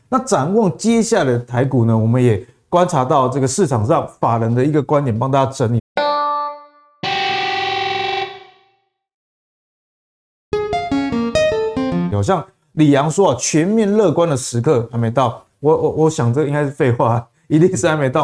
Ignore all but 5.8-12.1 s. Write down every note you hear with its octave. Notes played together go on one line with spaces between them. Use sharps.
D4
F#4 G4
G#4
F5
C#4
A#3
D#5
A4
C4
F3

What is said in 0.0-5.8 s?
那展望接下来的台股呢，我们也观察到这个市场上法人的一个观点，帮大家整理。